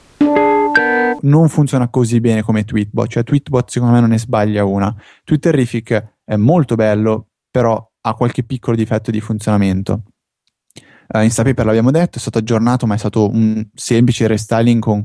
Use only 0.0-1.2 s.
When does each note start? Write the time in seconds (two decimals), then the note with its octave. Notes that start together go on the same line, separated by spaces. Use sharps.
0.21 D4
0.36 G#4
0.75 B3 A#4 G6